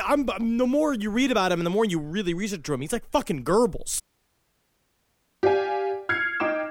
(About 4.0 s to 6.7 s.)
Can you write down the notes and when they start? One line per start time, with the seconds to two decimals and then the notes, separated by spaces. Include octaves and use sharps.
5.43 G4 D5 F5 G#5
6.09 F6 G#6 C7 C#7
6.40 D#4 G5 D6 E7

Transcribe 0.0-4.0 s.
I'm, the more you read about him and the more you really research him, he's like fucking Goebbels.